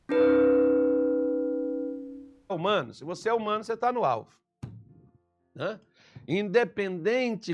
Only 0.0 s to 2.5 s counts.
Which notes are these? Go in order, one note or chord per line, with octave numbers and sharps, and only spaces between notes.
C#4 D#4 B4